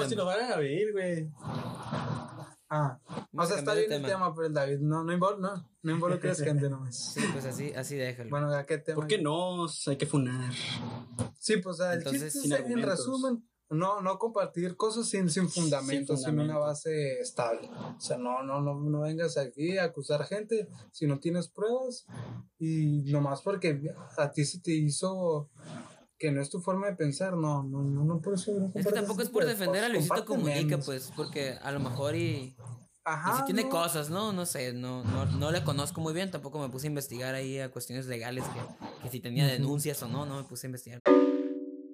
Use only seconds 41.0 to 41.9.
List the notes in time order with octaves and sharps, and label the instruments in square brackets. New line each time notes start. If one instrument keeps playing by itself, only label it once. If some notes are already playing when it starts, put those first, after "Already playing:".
[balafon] C#4 D4 F#4 B4 C#5 D5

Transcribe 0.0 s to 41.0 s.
Como si nos van a ver, güey. Ah, Vamos o sea, está bien el tema. tema, pero el David no, no, invol no, no involucres gente nomás. Sí, pues así, así déjalo. Bueno, ¿a qué tema? ¿Por qué no? Hay que funar. Sí, pues o sea, el Entonces, chiste sin es, en resumen, no, no compartir cosas sin, sin fundamento, sin, fundamento. una base estable. O sea, no, no, no, no vengas aquí a acusar gente si no tienes pruebas y nomás porque a ti se te hizo que no es tu forma de pensar, no, no, no, no por eso. no es que tampoco es por de defender a Luisito Comunica, pues, porque a lo mejor y, si tiene no. cosas, ¿no? No sé, no, no, no le conozco muy bien, tampoco me puse a investigar ahí a cuestiones legales, que, que si tenía denuncias o no, no me puse a investigar